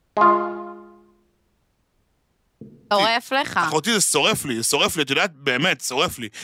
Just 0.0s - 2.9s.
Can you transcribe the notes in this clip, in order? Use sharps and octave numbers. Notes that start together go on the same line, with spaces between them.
G#3 F4